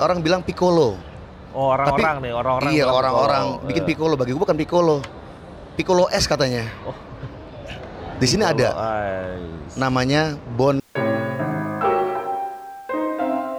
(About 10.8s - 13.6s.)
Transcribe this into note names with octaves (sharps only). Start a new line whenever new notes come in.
A2 C3 C#5
G#1
F#4 G4 A#4 C#5 G5 E6
G5
D#4 C5
C4 E5 F5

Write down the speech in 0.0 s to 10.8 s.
orang bilang piccolo. Oh, orang-orang nih, orang-orang. iya orang-orang bikin Iya. piccolo bagi gue bukan piccolo. Piccolo es katanya. Oh. Di sini Piccolo ada Ice. namanya Bon